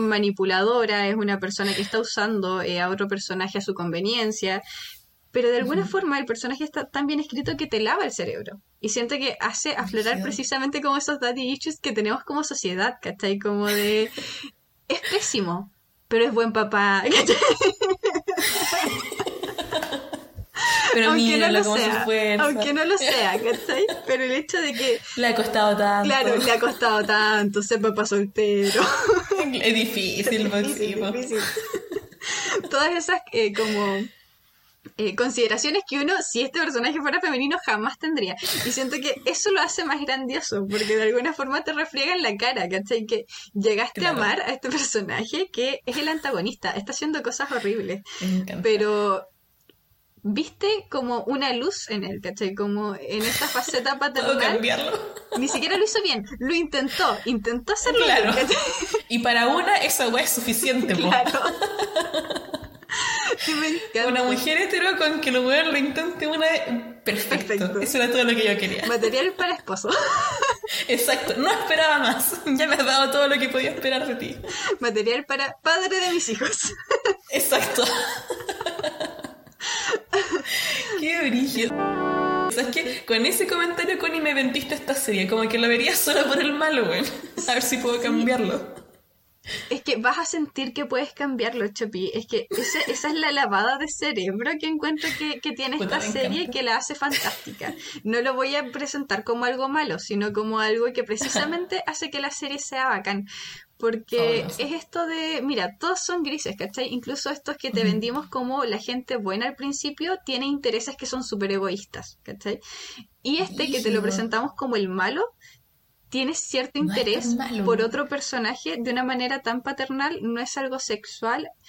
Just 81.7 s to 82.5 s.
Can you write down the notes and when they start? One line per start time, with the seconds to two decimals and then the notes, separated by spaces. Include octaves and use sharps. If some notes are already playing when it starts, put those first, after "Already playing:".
Already playing: G2 E3 A3 D4
81.78 G4
81.94 F#4